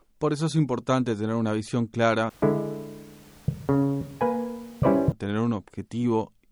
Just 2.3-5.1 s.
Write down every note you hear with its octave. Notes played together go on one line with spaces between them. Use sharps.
D3 G#3 E4
C#3
A#3 B4 G#5
G3 C#4 E4 B4 C5 D5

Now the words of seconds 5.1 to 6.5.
tener un objetivo